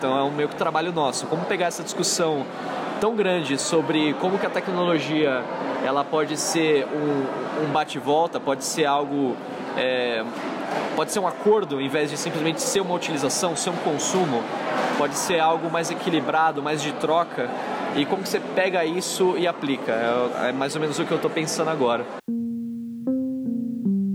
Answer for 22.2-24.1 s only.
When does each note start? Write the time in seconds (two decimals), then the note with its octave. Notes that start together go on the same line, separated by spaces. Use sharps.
22.28 A#3
23.07 C4
23.46 A#3
23.85 G3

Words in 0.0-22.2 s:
Então é um meio que trabalho nosso. Como pegar essa discussão tão grande sobre como que a tecnologia ela pode ser um, um bate-volta, pode ser algo é, pode ser um acordo em vez de simplesmente ser uma utilização, ser um consumo, pode ser algo mais equilibrado, mais de troca. E como que você pega isso e aplica? É, é mais ou menos o que eu estou pensando agora.